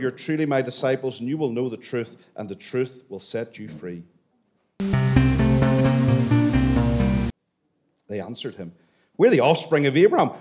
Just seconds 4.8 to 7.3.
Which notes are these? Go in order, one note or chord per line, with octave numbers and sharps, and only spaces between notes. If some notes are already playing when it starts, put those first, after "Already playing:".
Already playing: G3
C3
C2 C4
C3 A3
C3 A3
A3
C3 A#3
A#2 A#3
A#2 D4
C2 C4
A#2
C2 G3